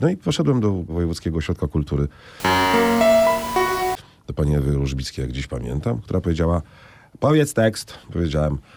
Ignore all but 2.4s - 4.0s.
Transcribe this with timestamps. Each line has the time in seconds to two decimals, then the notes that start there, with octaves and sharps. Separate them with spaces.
2.44 F#2
2.74 A#3
3.01 E5
3.27 B5
3.56 F#4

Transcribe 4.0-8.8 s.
do pani Ewy Różbickiej, jak dziś pamiętam, która powiedziała, powiedz tekst. Powiedziałem,